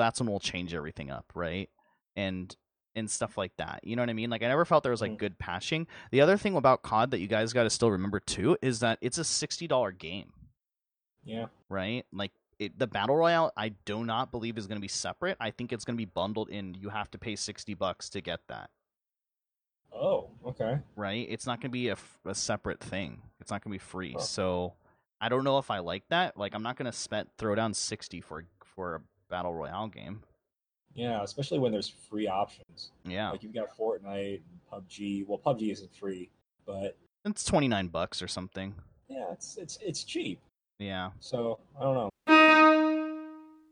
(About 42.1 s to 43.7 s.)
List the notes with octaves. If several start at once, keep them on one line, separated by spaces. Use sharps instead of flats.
D#4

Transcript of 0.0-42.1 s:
that's when we'll change everything up right? And and stuff like that you know what i mean? Like i never felt there was like mm. good patching. The other thing about cod that you guys got to still remember too is that it's a $60 game. Yeah. Right? Like it, the battle royale i do not believe is going to be separate. I think it's going to be bundled in. You have to pay 60 bucks to get that Oh, okay. Right? It's not going to be a, a separate thing. It's not going to be free. Oh. So I don't know if I like that. Like I'm not going to spend throw down 60 for for a battle royale game. Yeah, especially when there's free options. Yeah. Like you've got Fortnite, PUBG. Well, PUBG isn't free, but it's 29 bucks or something. Yeah, it's it's it's cheap. Yeah. So I don't know.